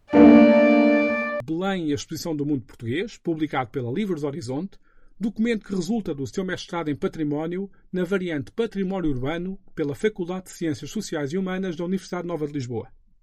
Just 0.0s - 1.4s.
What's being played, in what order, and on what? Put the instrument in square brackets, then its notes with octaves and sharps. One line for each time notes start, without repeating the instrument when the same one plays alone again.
[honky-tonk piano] A3 A#3 D4 [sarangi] D5